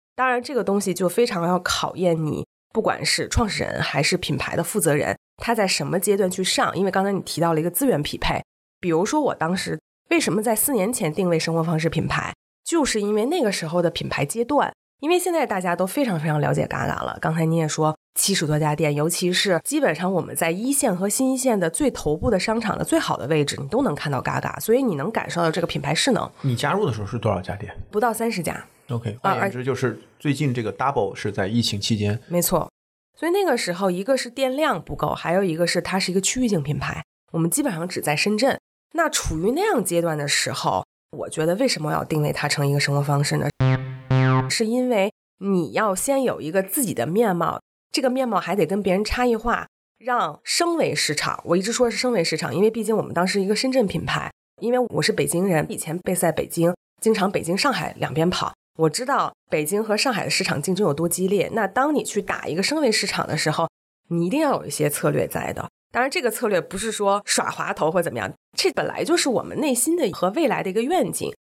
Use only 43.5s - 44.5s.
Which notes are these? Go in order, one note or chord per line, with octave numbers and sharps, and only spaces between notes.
C3
C3